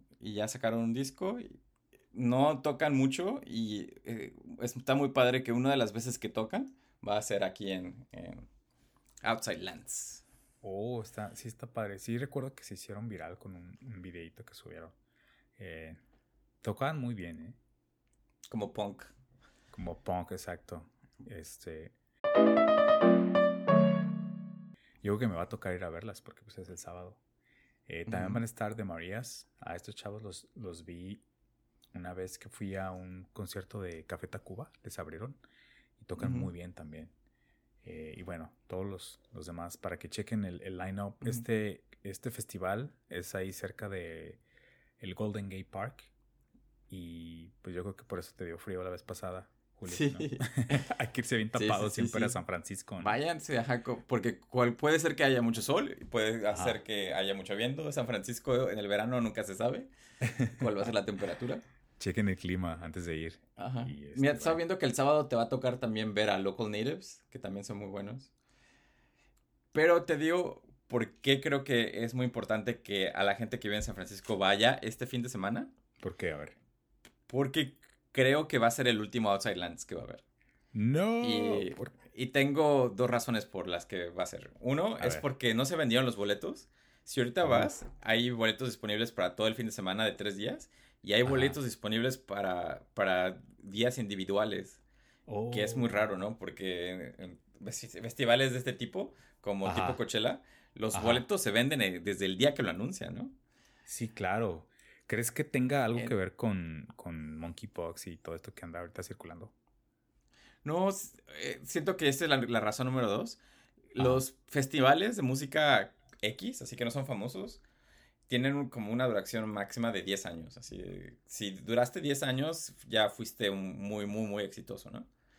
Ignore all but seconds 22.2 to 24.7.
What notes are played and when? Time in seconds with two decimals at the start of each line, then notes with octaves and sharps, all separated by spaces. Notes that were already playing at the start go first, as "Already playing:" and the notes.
22.24 D5
22.34 A3 C#4 E4 G4 B4 D#5
22.46 D5
22.57 E5
22.68 D#5
22.78 D5
22.88 D#5
23.01 F#3 A3 C4 F4 A#4 D5
23.35 D5
23.67 D#3 F#3 A3 C#5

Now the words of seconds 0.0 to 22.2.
y ya sacaron un disco. no tocan mucho y eh, está muy padre que una de las veces que tocan va a ser aquí en, Outside Lands. Oh, está, sí está padre. Sí recuerdo que se hicieron viral con un, un videito que subieron. Eh, tocaban muy bien, ¿eh? Como punk. Como punk, exacto. Este,